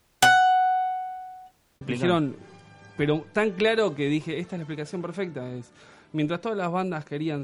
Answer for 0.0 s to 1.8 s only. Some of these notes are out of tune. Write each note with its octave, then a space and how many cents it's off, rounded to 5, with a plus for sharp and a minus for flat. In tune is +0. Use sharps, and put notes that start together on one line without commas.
F#5 +5